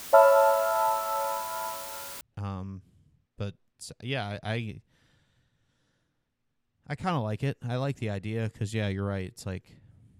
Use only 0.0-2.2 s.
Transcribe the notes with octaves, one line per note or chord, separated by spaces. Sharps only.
C#5 E5 A5 B5 E6 F6